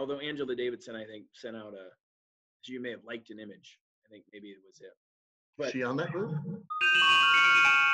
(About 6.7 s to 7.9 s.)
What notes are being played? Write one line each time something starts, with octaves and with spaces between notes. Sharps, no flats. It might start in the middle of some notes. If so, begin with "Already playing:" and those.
Already playing: D#6
G6 D#7 F7
E7 F#7
C#6
D#7 F7
F6
C#7
F6 D7
D#7
G#5 D7 E7